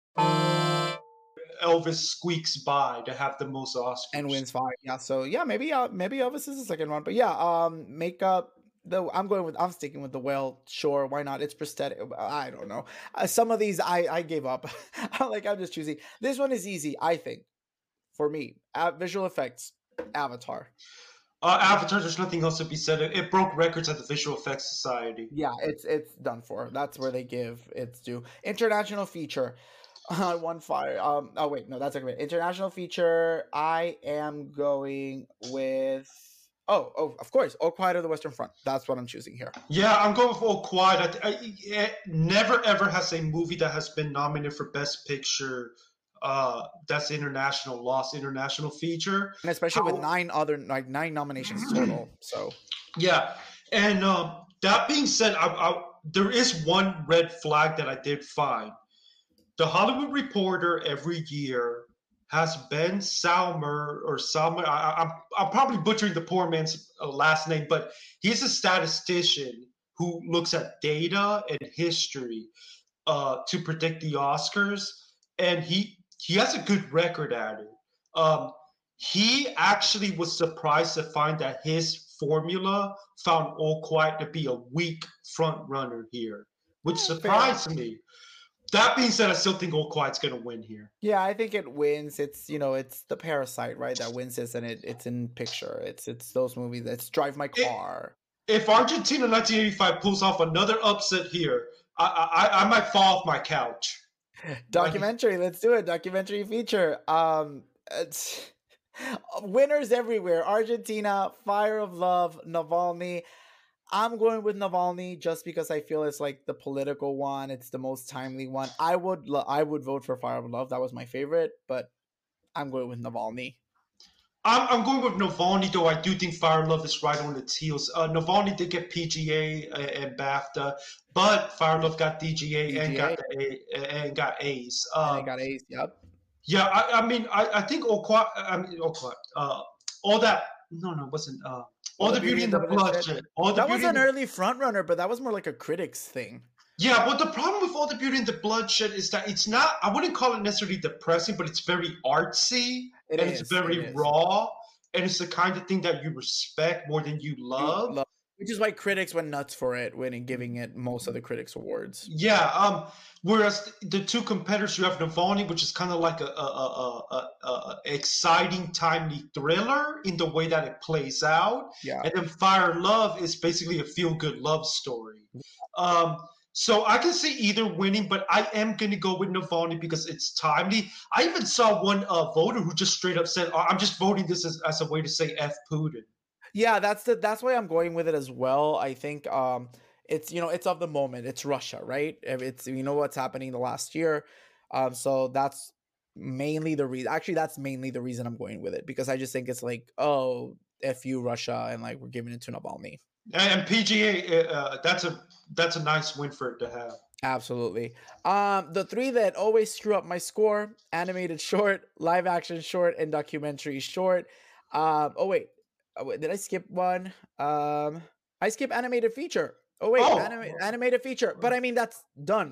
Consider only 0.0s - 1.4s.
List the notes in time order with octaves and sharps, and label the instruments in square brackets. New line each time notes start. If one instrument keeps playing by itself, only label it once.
[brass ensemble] D#3 F3 [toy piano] A#4 A5 [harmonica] C5 D5 E5